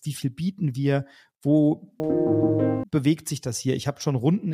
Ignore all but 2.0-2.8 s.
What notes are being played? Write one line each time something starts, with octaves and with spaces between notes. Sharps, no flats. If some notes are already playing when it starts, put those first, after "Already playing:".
Already playing: D#3
F3
A2
A2
C4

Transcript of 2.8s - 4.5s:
bewegt sich das hier? Ich habe schon Runden